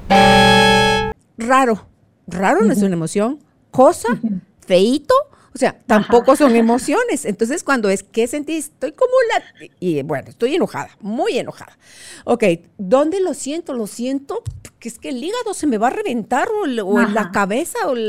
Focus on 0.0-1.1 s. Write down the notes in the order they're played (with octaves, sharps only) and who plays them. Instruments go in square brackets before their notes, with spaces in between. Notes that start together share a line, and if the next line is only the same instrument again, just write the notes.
[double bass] B1 G3 [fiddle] A4 G#5 [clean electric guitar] C#5 D5 G5